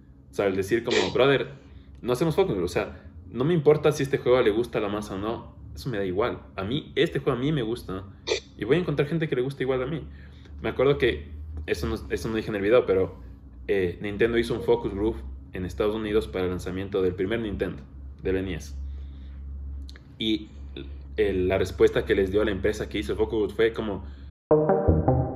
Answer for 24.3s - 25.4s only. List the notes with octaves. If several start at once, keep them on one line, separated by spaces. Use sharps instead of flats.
D#3
G3
E2
C3